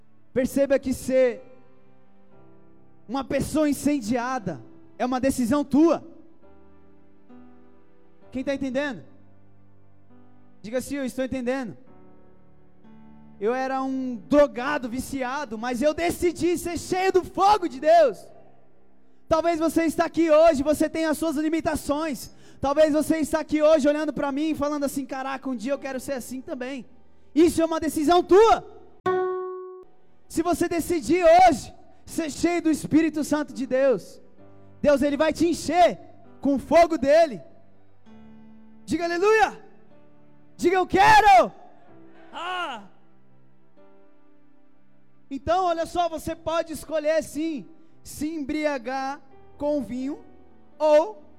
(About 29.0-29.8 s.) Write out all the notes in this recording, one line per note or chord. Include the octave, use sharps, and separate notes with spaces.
F#4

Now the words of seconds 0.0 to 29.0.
perceba que ser uma pessoa incendiada é uma decisão tua. Quem está entendendo? Diga assim: Eu estou entendendo. Eu era um drogado, viciado, mas eu decidi ser cheio do fogo de Deus. Talvez você está aqui hoje, você tem as suas limitações. Talvez você está aqui hoje olhando para mim e falando assim: "Caraca, um dia eu quero ser assim também". Isso é uma decisão tua.